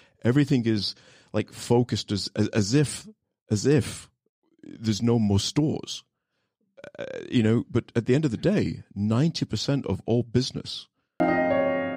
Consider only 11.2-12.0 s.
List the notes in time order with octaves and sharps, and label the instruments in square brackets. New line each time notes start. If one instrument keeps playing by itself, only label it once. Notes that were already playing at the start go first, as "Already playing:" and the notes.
Already playing: [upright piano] F3 C4 D#4 F5
D#5
C#5